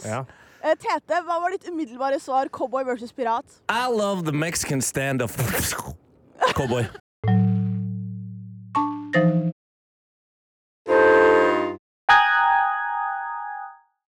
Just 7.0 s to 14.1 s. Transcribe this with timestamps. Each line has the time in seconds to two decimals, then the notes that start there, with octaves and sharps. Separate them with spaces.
7.24 A2 F#3
8.75 D4 A5 C#6
9.13 E3 F3 D#4 C5 A6 A#6
10.88 G2 D#4 F4 A4 C5
12.09 G5 G#5 A#5 D#6 F#6 G#6